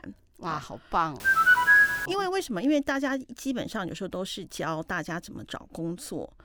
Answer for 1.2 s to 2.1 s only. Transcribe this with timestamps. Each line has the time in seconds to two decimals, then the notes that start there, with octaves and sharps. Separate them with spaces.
1.25 G6
1.35 E6
1.46 F#6
1.56 B5
1.67 G#6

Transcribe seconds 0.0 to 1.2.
嗯、哇，好棒哦！